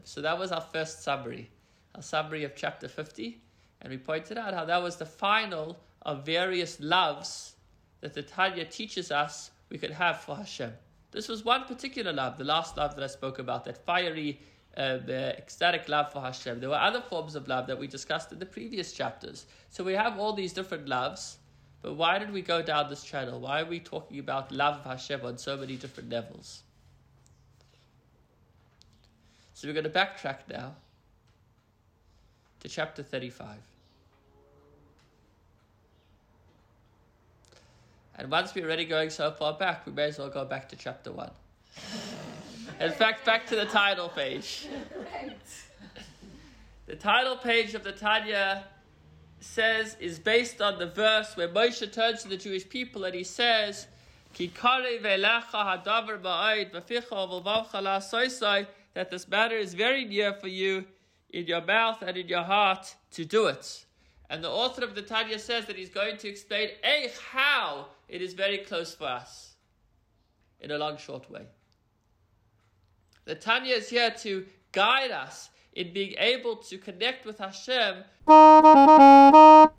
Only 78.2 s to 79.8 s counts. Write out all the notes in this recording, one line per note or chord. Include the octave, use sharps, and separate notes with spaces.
D#4
D#4
C#4
D#4
C#4
D#4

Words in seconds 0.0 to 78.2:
So that was our first summary, our summary of chapter 50. And we pointed out how that was the final of various loves that the Tanya teaches us we could have for Hashem. This was one particular love, the last love that I spoke about, that fiery, uh, ecstatic love for Hashem. There were other forms of love that we discussed in the previous chapters. So we have all these different loves, but why did we go down this channel? Why are we talking about love of Hashem on so many different levels? So we're going to backtrack now to chapter 35. And once we're already going so far back, we may as well go back to chapter 1. In fact, back to the title page. The title page of the Tanya says is based on the verse where Moshe turns to the Jewish people and he says, that this matter is very near for you in your mouth and in your heart to do it. And the author of the Tanya says that he's going to explain how it is very close for us in a long, short way. The Tanya is here to guide us in being able to connect with Hashem